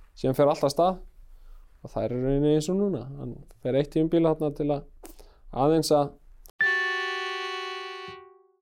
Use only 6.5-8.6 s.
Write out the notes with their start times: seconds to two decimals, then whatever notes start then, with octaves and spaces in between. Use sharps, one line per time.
6.61 F#4 G4 A6